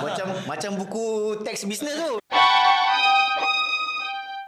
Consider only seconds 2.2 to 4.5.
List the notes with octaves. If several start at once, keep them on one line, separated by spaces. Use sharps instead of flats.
F#5 G5 A5 B5 C#6
G5 D#6
D#6
G5